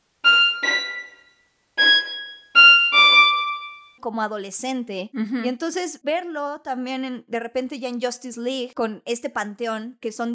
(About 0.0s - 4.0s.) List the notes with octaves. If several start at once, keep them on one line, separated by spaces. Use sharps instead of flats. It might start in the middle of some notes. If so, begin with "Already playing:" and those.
F6
B6
G#6
F6
D6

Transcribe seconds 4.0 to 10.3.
como adolescente. Y entonces verlo también en- de repente ya en Justice League con este panteón que son